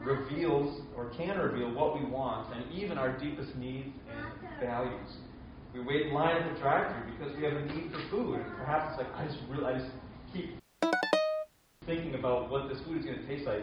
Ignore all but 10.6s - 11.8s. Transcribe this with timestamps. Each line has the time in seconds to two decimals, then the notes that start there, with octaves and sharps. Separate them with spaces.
10.82 E4
10.93 F#5
11.03 A5
11.13 D#5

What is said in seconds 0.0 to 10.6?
reveals or can reveal what we want and even our deepest needs and values. We wait in line at the drive-thru because we have a need for food. And perhaps it's like I just really, I just keep